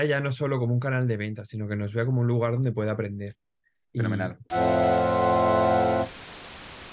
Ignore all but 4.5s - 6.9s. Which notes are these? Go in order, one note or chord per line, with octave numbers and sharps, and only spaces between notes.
F2 A2 F3 F4 E5 F#5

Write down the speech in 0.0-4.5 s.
ya no solo como un canal de venta, sino que nos vea como un lugar donde puede aprender. Fenomenal